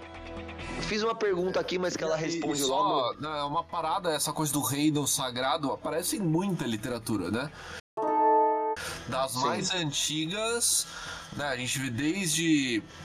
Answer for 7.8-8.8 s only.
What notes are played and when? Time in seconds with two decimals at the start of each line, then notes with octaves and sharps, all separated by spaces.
7.97 A3
8.02 D#4
8.07 A4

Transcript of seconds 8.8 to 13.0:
Das Sim. mais antigas, né? A gente vê desde